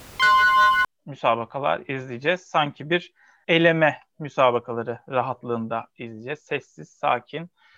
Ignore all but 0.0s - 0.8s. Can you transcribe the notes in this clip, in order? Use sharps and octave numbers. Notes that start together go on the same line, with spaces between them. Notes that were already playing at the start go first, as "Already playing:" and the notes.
C6 F#6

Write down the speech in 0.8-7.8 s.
müsabakalar izleyeceğiz. Sanki bir eleme müsabakaları rahatlığında izleyeceğiz. Sessiz, sakin,